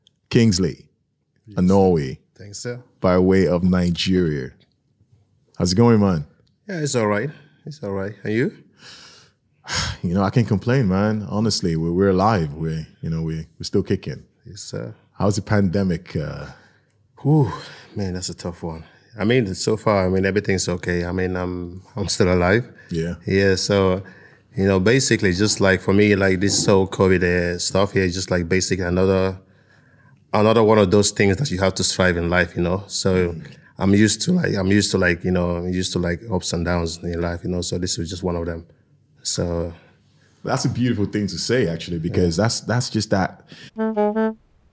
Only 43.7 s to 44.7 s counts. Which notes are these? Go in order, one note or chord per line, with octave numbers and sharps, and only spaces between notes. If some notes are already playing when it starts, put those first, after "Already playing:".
A3
G#3
A3